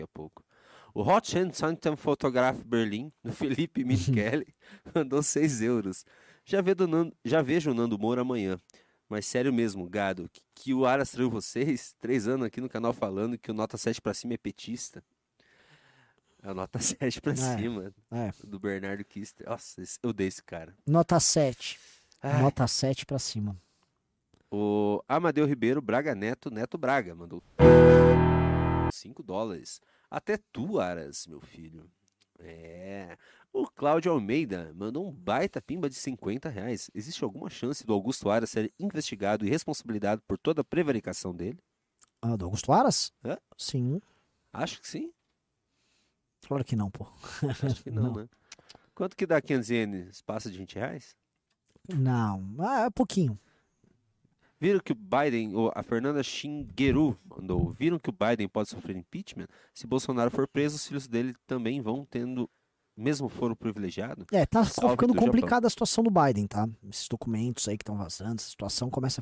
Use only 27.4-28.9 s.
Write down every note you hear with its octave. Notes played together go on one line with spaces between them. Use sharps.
E1 E2 B2 B4